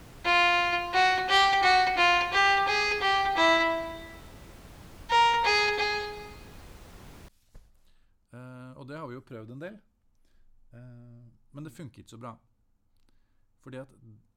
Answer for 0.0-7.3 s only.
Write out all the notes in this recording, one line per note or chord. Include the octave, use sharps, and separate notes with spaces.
F4
F#4
G4
F#4
F4
G4
G#4
G4
E4
A#4
G#4
G#4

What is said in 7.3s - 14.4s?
Uh, og det har vi jo prøvd en del. Uh, men det funker ikke så bra. Fordi at